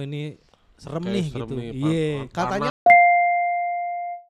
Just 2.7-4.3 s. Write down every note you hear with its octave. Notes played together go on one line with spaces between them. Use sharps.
F5 C7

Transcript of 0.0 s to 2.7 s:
ini serem Kayak nih serem gitu nih, iya Katanya